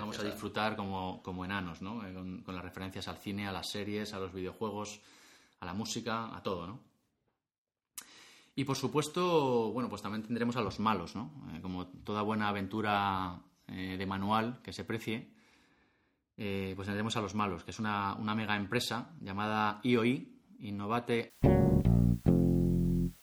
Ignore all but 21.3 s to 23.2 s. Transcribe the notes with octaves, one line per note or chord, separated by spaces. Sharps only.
D1 C#2 A#2 F#3
A#1
F1 F2